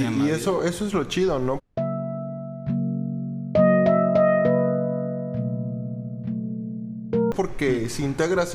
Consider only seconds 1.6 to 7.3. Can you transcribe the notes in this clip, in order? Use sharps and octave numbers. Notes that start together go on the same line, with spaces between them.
C#3 F#3 A#3 E5
C#3 F#3 A#3
C#3 F#3 A#3 D#5
E5
D#5
C#3 F#3 A#3 B4
B2 F#3 A3
B2 F#3 A3
B2 F#3 A3 A#4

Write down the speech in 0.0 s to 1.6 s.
Y, en la y vida. eso, eso es lo chido, ¿no?